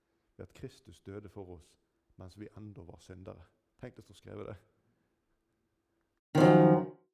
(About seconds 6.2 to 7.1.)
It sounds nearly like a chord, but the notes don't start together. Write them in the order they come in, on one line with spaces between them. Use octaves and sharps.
D#3 F3 F#2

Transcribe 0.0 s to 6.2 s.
ved at Kristus døde for oss mens vi enda var syndere. Tenk det står skrevet det.